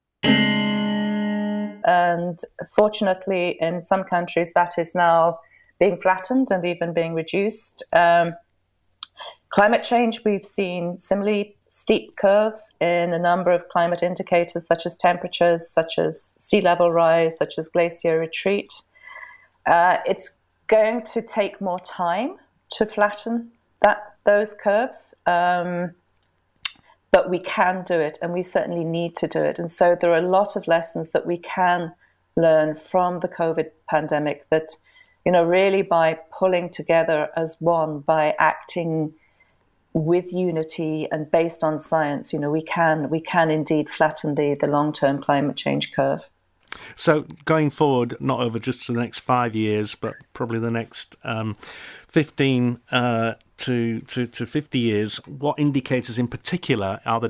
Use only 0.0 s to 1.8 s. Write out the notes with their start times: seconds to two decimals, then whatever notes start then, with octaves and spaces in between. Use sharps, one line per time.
0.24 C#3 G#3 A3 C4 D4